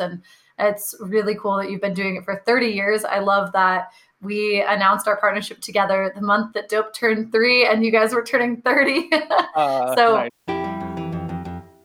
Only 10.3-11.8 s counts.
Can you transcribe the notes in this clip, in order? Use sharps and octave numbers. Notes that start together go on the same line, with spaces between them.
F2 E4 G4
G3
F2
E3
F2
F2
F2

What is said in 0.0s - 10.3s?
And it's really cool that you've been doing it for 30 years. I love that we announced our partnership together the month that Dope turned three, and you guys were turning 30. uh, so nice.